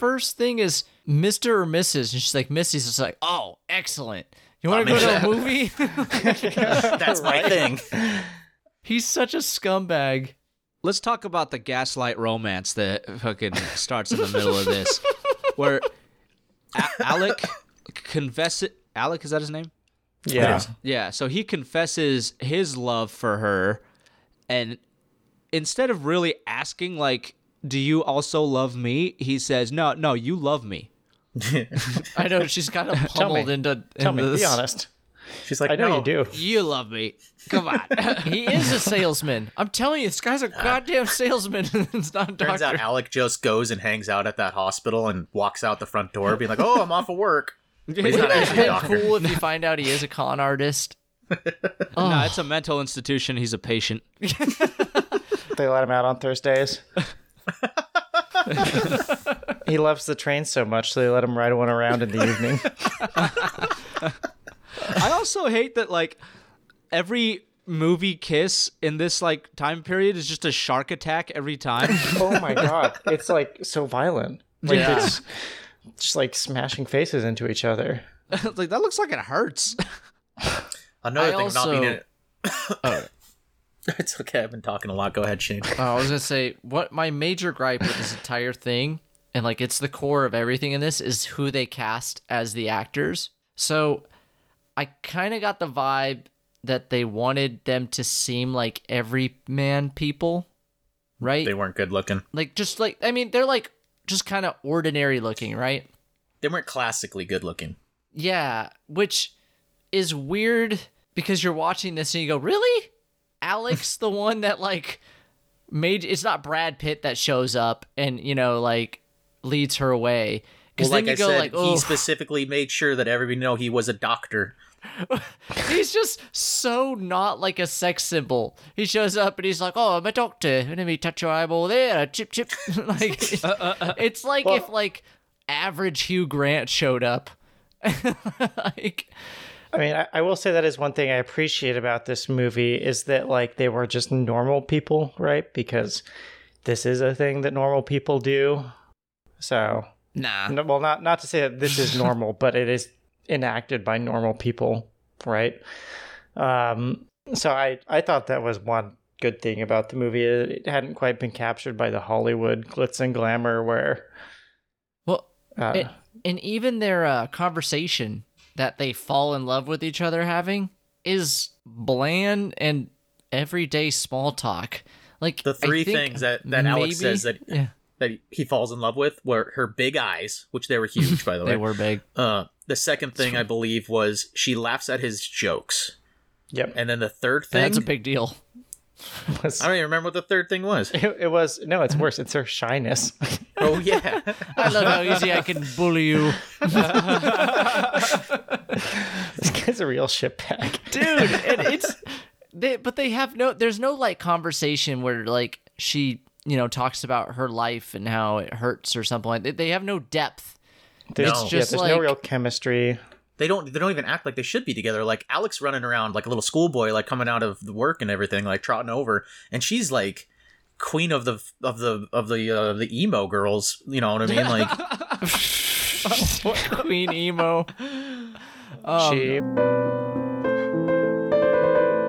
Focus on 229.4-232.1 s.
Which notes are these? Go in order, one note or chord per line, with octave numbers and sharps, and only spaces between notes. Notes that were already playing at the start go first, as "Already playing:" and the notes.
Already playing: B2 G3 C4
B2 B4 D5
C4
C4
A3 C5
E3
C5
A3
A3 D5
C5
B4
E3 C5
B4 D5
A3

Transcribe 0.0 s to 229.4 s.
first thing is Mr. or Mrs. And she's like, Missy's just like, oh, excellent. You want to oh, go to a movie? That's my thing. He's such a scumbag. Let's talk about the gaslight romance that fucking starts in the middle of this, where A- Alec confesses. Alec is that his name? yeah. Yeah, so he confesses his love for her, and instead of really asking, like, "Do you also love me?" he says, "No, no, you love me." I know she's kind of Tell me. pummeled into, Tell into me, this. be honest. She's like, I know no. you do. You love me. Come on. He is a salesman. I'm telling you, this guy's a goddamn salesman. it's not a doctor. Turns out Alec just goes and hangs out at that hospital and walks out the front door, being like, "Oh, I'm off of work." But he's not actually a Isn't it doctor. cool if you find out he is a con artist? No, oh. it's a mental institution. He's a patient. They let him out on Thursdays. he loves the train so much, so they let him ride one around in the evening. I also hate that like every movie kiss in this like time period is just a shark attack every time. oh my god, it's like so violent. Like Yeah. it's just like smashing faces into each other. like that looks like it hurts. Another I thing about being in also- it. Oh, it's okay. I've been talking a lot. Go ahead, Shane. Oh, I was gonna say what my major gripe with this entire thing, and like it's the core of everything in this, is who they cast as the actors. So I kind of got the vibe that they wanted them to seem like everyman people, right? They weren't good looking. like just like I mean, they're like just kind of ordinary looking, right? They weren't classically good looking. Yeah, which is weird because you're watching this and you go, "Really? Alex the one that like made it's not Brad Pitt that shows up and, you know, like leads her away." Cuz Well, like you I go said, like, he "Oh, specifically made sure that everybody know he was a doctor. he's just so not like a sex symbol." He shows up and he's like, "Oh, I'm a doctor. Let me touch your eyeball there. Chip chip." like uh, uh, uh. it's like if like average Hugh Grant showed up. like I mean, I, I will say that is one thing I appreciate about this movie is that like they were just normal people, right? Because this is a thing that normal people do. So, nah. no, well, not not to say that this is normal, but it is enacted by normal people, right? Um, so I I thought that was one good thing about the movie. It, it hadn't quite been captured by the Hollywood glitz and glamour where. Well, Uh, and, and even their uh, conversation that they fall in love with each other having is bland and everyday small talk. Like The I three think things that, that Alex says that yeah, that he- he falls in love with were her big eyes, which they were huge, by the way. they were big. Uh, the second thing I believe was she laughs at his jokes, Yep. and then the third thing That's a big deal. Was- I don't even remember what the third thing was. it, it was no, it's worse. It's her shyness. oh yeah, I love how easy I can bully you, this guy's a real shitbag. dude. And it's they, but they have no. There's no like conversation where like she you know talks about her life and how it hurts or something like that. They have no depth. There's, No. yeah, just there's like- no real chemistry. they don't they don't even act like they should be together. Like Alex running around like a little schoolboy, like coming out of the work and everything, like trotting over, and she's like queen of the of the of the uh, the emo girls. You know what I mean? Like Queen emo. she